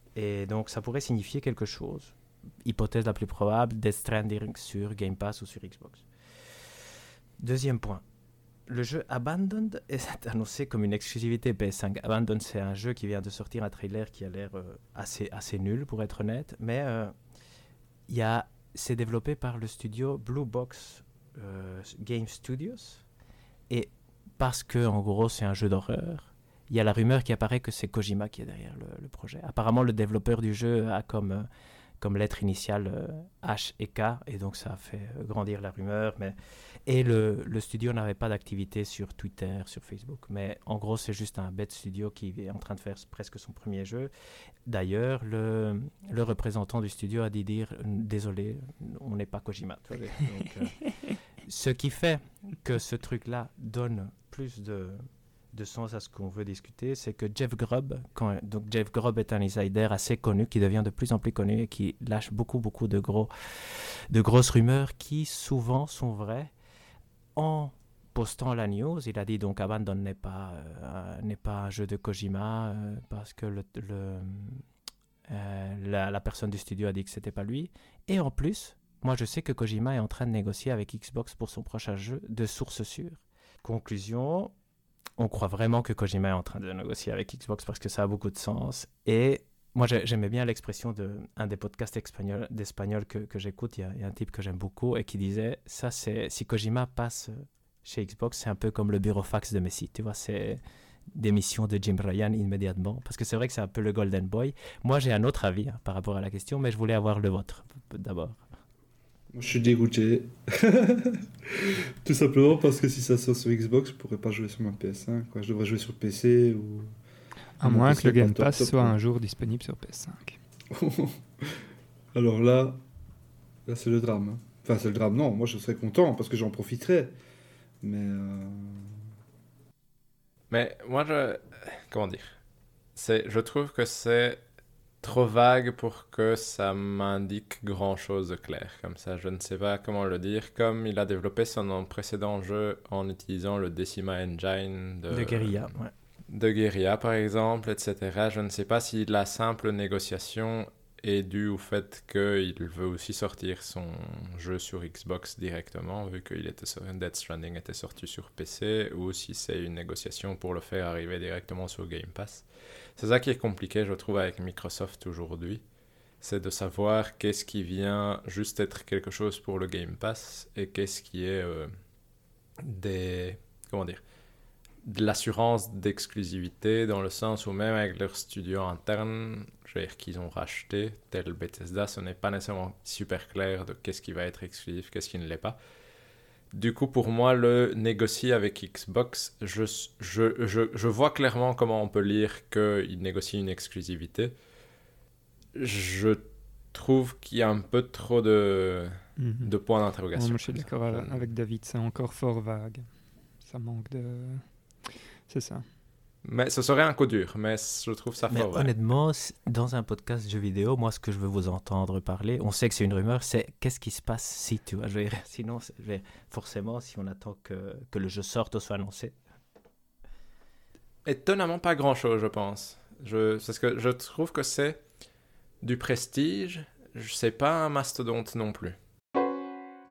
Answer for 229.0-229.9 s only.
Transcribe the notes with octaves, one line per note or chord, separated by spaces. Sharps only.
C#4 F#4 B4 C5